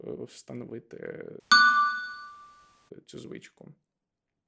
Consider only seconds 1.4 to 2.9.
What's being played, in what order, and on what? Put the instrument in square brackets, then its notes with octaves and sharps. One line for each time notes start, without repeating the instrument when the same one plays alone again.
[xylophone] D6 F#6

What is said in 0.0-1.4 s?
встановити